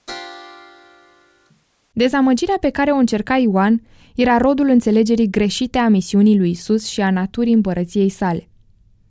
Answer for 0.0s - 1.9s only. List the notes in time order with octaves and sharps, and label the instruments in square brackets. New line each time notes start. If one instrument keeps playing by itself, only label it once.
[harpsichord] D4 F4 G4 C5 F5